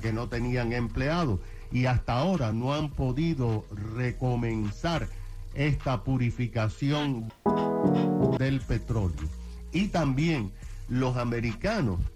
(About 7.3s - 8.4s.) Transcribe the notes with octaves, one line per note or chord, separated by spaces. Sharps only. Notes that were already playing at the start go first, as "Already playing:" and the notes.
E3 G#3 B3 E4
D3 F#3 A#3
C3 E3 G#3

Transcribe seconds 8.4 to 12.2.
del petróleo. Y también los americanos